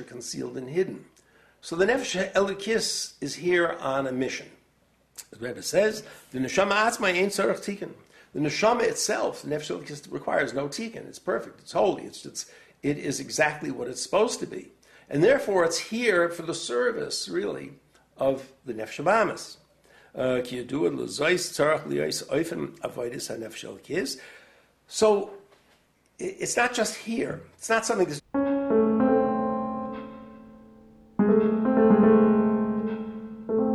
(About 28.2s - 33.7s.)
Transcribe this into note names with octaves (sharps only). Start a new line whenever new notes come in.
C#4
A3
C4
A3
G#3
A3
C4
A3
G#3
A3
A3
C4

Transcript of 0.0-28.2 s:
are concealed and hidden. So the nefesh elikis is here on a mission. As Rebbe says, the neshama atzma ain't tzarech tikkun. The neshama itself, the nefesh elikis, requires no tikkun. It's perfect. It's holy. It's, it's, it is exactly what it's supposed to be. And therefore, it's here for the service, really, of the nefesh uh, so it's not just here. It's not something that's